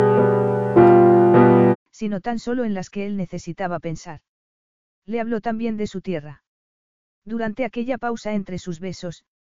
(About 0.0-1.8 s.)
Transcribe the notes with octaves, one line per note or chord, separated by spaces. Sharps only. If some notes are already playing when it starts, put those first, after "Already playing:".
Already playing: B2 G3 B3 G#4
B2 G3 B3
B2 G3 B3 F4
B2 G3 B3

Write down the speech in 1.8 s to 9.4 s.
sino tan solo en las que él necesitaba pensar. Le habló también de su tierra. Durante aquella pausa entre sus besos,